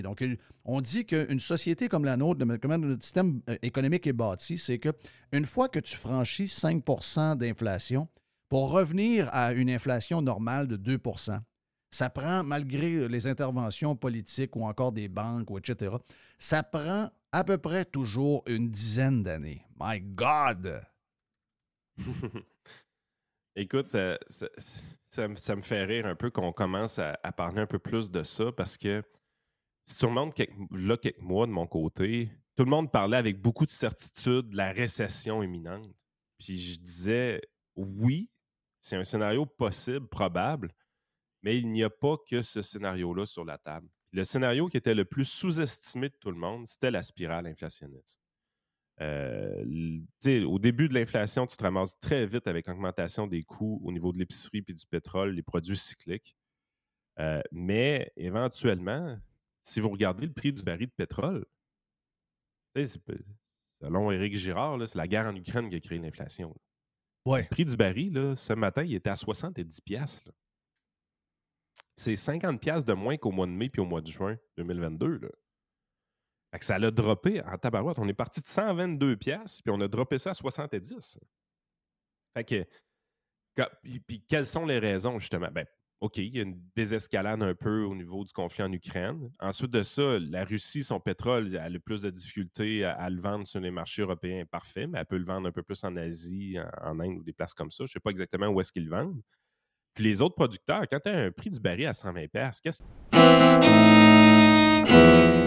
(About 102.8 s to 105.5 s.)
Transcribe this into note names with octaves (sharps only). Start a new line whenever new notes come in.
E3 B3 C4
A2 D#4
E2 F3 B3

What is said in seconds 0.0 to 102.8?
Donc, on dit qu'une société comme la nôtre, comment notre système euh, économique est bâti, c'est que une fois que tu franchis 5% d'inflation, pour revenir à une inflation normale de 2% ça prend, malgré les interventions politiques ou encore des banques, etc., ça prend à peu près toujours une dizaine d'années. My God! Écoute, ça, me- fait rire un peu qu'on commence à, parler un peu plus de ça parce que si tu remontes là quelques mois de mon côté, tout le monde parlait avec beaucoup de certitude de la récession imminente. Puis je disais, oui, c'est un scénario possible, probable, mais il n'y a pas que ce scénario-là sur la table. Le scénario qui était le plus sous-estimé de tout le monde, c'était la spirale inflationniste. Euh, au début de l'inflation, tu te ramasses très vite avec augmentation des coûts au niveau de l'épicerie puis du pétrole, les produits cycliques. Euh, mais éventuellement, si vous regardez le prix du baril de pétrole, selon Éric Girard, c'est la guerre en Ukraine qui a créé l'inflation. Ouais. Le prix du baril, là, ce matin, il était à 70 piastres, là. C'est 50 piastres de moins qu'au mois de mai puis au mois de juin 2022. Là. Fait que ça l'a droppé en tabarouette. On est parti de 122 piastres, puis on a droppé ça à 70. Fait que, puis, quelles sont les raisons, justement? Ben, OK, il y a une désescalade un peu au niveau du conflit en Ukraine. Ensuite de ça, la Russie, son pétrole, a le plus de difficultés à, à le vendre sur les marchés européens, parfait, mais elle peut le vendre un peu plus en Asie, en, en Inde ou des places comme ça. Je ne sais pas exactement où est-ce qu'ils le vendent. Puis les autres producteurs, quand tu as un prix du baril à 120 pièces, qu'est-ce